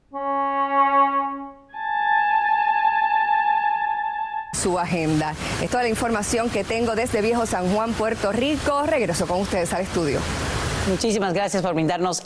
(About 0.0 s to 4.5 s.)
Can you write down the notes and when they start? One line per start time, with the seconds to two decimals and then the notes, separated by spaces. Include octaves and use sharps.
0.14 C#4
1.74 G#5 A5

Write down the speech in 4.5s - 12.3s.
su agenda. Es toda la información que tengo desde Viejo San Juan, Puerto Rico. Regreso con ustedes al estudio. Muchísimas gracias por brindarnos